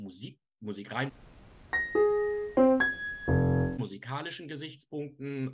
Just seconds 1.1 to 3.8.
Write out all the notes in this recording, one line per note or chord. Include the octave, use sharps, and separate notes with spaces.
A#6
G#4
C4
G#6
F1